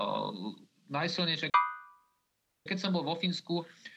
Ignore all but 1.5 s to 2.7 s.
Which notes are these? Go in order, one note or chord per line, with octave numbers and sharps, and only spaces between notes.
B5 D6 D#6 F#6 G6 C7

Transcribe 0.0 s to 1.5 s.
A, najsilnejšia.